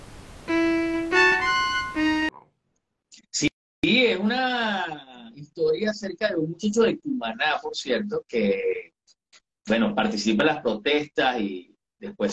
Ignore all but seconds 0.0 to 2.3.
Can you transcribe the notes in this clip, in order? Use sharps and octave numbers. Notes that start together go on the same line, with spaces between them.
E4
F#4 A5
C6 F#6
D#4 A#5